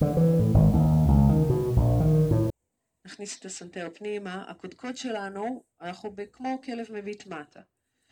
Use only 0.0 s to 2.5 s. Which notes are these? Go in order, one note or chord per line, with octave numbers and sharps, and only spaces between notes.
D3
E3
A2
G#1
D#2
C#2
D#3
B2
A#1
D#3
A2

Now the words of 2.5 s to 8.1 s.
נכניס את הסנטר פנימה, הקודקוד שלנו, אנחנו כמו כלב מביט מטה.